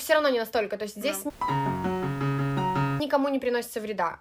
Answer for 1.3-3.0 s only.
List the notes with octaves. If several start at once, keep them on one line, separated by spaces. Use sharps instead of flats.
B5
C#3 A#5
F#2
F#3
C#3
C#3
C#3
F#3 A#5
C#3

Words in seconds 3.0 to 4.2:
никому не приносится вреда.